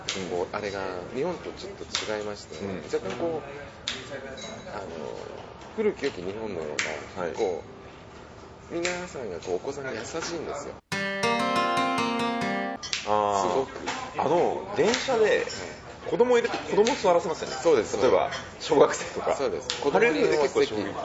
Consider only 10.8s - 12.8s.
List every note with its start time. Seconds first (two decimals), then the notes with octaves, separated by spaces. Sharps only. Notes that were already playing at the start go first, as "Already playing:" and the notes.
10.92 G3
11.23 A#3
11.39 C4
11.56 F4
11.77 C4
11.98 A#3
12.19 A#3
12.41 G3